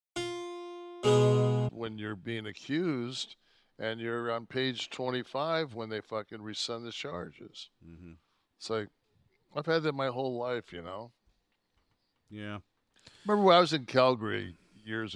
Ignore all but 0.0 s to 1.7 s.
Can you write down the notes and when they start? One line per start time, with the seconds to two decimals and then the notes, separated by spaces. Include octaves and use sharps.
0.16 F4
1.03 B2 G#3 B3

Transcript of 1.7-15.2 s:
when you're being accused, and you're on page 25 when they fucking rescind the charges. Mm-hmm. It's like I've had that my whole life, you know. Yeah. Remember when I was in Calgary years